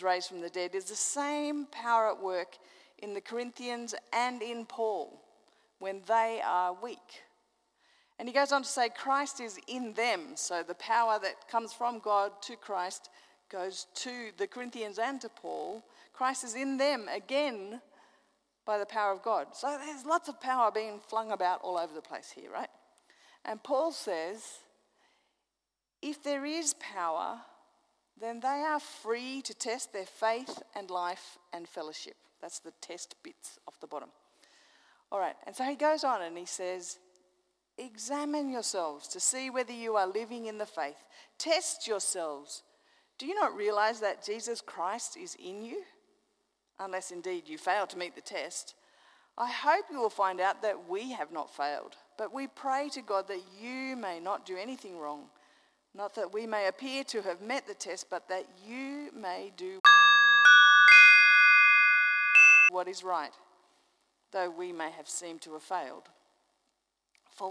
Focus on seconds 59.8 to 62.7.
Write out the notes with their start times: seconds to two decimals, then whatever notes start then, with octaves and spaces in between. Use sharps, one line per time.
59.85 D6 G#6
60.45 F#6
60.88 C7 D#7
62.35 E7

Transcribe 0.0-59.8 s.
raised from the dead is the same power at work in the Corinthians and in Paul when they are weak. And he goes on to say, Christ is in them. So the power that comes from God to Christ goes to the Corinthians and to Paul. Christ is in them again by the power of God. So there's lots of power being flung about all over the place here, right? And Paul says, if there is power, then they are free to test their faith and life and fellowship. That's the test bits off the bottom. All right, and so he goes on and he says, Examine yourselves to see whether you are living in the faith. Test yourselves. Do you not realize that Jesus Christ is in you? Unless indeed you fail to meet the test. I hope you will find out that we have not failed. But we pray to God that you may not do anything wrong. Not that we may appear to have met the test, but that you may do